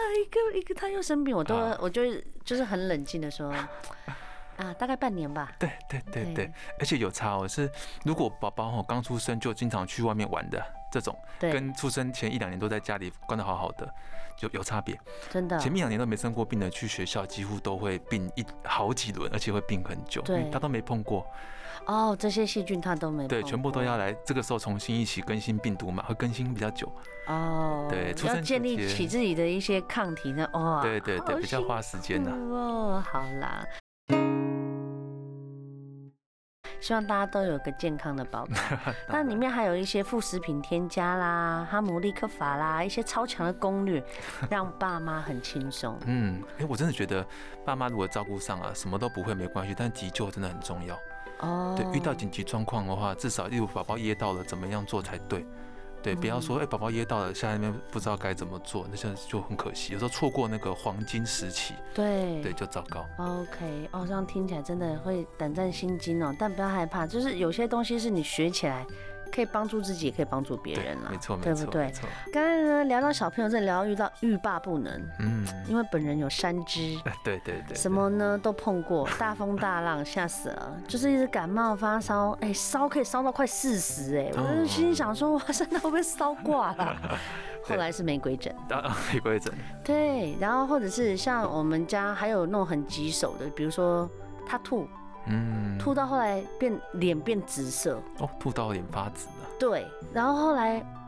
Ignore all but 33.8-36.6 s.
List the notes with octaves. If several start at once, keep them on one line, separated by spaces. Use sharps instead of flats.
C#3 D#4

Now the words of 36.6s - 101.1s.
希望大家都有个健康的宝宝。那里面还有一些副食品添加啦，哈姆立克法啦，一些超强的攻略，让爸妈很轻松。嗯，哎，我真的觉得爸妈如果照顾上啊，什么都不会没关系，但急救真的很重要。哦，对，遇到紧急状况的话，至少例如宝宝噎到了，怎么样做才对？对，不要说哎，宝宝噎到了，下面不知道该怎么做，那现在就很可惜。有时候错过那个黄金时期，对对，就糟糕。OK，哦，这样听起来真的会胆战心惊哦，但不要害怕，就是有些东西是你学起来 可以帮助自己，也可以帮助别人啦。没错，对不对？刚刚呢聊到小朋友，真的聊到遇到欲罢不能。嗯，因为本人有三只。对对对。什么呢？都碰过，大风大浪，吓死了。就是一直感冒发烧，哎，烧可以烧到快四十，哎，我就心想说，哇真的会不会烧挂了？后来是玫瑰疹。玫瑰疹。对，然后或者是像我们家还有那种很棘手的，比如说他吐。嗯，吐到后来变脸变紫色哦，吐到脸发紫了。对，然后后来